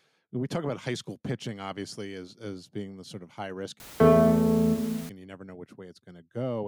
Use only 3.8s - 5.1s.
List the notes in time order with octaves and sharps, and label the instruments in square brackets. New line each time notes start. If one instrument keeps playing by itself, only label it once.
[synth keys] E2 A3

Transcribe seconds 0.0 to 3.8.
we talk about high school pitching obviously as as being the sort of high risk